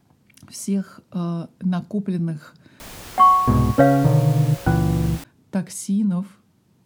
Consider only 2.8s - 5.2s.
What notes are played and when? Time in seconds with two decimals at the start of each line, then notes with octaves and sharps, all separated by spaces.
3.18 F#5 C#6
3.48 C2 G#2 B2
3.78 C#3 C#4 B4 C#5 F5
4.04 B2 D3 D#3
4.66 C#2 A#2 E3 C#4